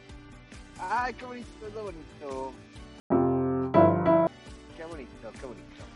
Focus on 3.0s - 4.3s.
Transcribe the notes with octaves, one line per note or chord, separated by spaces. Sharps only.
F2 C3 F3
G1 G2 F3 E4
E4